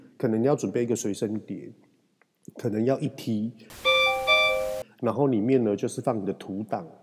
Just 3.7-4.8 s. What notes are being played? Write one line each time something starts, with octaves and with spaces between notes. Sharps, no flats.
C5 D6
G5
D#5 D6
C5